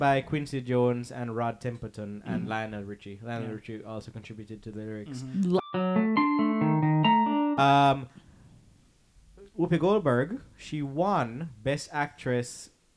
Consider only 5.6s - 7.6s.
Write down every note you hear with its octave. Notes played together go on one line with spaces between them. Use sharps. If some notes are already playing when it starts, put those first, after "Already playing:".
Already playing: D6
F#3
A3
D4 C6
A3
D#3
D#3
A3 A#5
D4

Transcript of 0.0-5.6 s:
by Quincy Jones and Rod Temperton and Mhm. Lionel Richie. Lionel Yeah. Richie also contributed to the lyrics. Mhm.